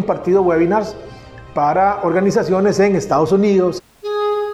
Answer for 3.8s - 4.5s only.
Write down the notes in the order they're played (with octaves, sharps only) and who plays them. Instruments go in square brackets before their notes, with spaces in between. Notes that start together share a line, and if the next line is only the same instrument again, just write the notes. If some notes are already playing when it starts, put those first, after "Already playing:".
[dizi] G#4